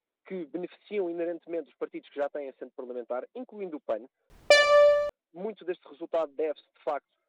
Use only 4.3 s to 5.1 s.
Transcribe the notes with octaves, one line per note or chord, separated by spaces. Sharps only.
D5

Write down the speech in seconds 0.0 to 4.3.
que beneficiam inerentemente os partidos que já têm assento parlamentar, incluindo o PAN,